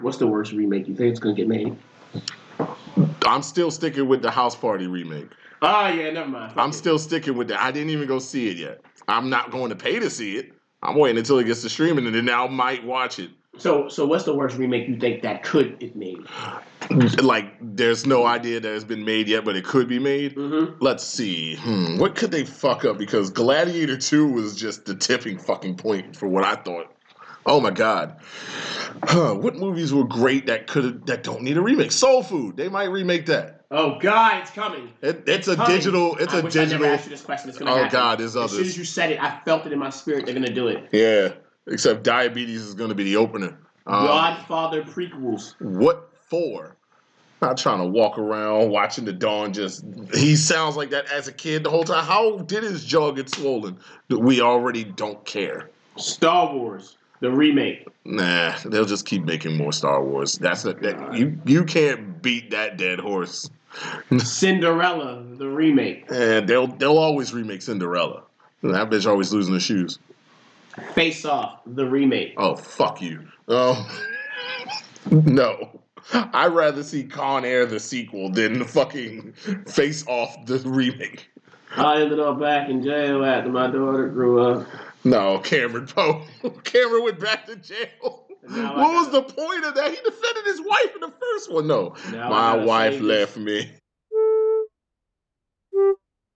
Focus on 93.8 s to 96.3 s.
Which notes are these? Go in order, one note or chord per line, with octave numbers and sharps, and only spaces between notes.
A4
G4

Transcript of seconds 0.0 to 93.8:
What's the worst remake you think is gonna get made? I'm still sticking with the House Party remake. Oh yeah, never mind. I'm still sticking with that. I didn't even go see it yet. I'm not going to pay to see it. I'm waiting until it gets to streaming and then I might watch it. So so what's the worst remake you think that could get made? Like, there's no idea that it's been made yet, but it could be made. Mm-hmm. Let's see. Hmm, what could they fuck up? Because Gladiator 2 was just the tipping fucking point for what I thought. Oh my god. Huh, what movies were great that could that don't need a remake? Soul Food. They might remake that. Oh God, it's coming. It, it's a Coming. digital. It's I a wish I never digital. asked you this question. It's gonna Oh happen. god, there's others. As soon as you said it, I felt it in my spirit. They're gonna do it. Yeah. Except diabetes is going to be the opener. Um, Godfather prequels. What for? Not trying to walk around watching the Don. Just he sounds like that as a kid the whole time. How did his jaw get swollen? We already don't care. Star Wars, the remake. Nah, they'll just keep making more Star Wars. That's a, that, you. You can't beat that dead horse. Cinderella, the remake. And they'll they'll always remake Cinderella. That bitch always losing the shoes. Face Off, the remake. Oh fuck you. Um, no, I'd rather see Con Air the sequel than the fucking Face Off the remake. I ended up back in jail after my daughter grew up. No, Cameron Poe. Cameron went back to jail. What was the point of that? He defended his wife in the first one. No, Now my wife left this- me.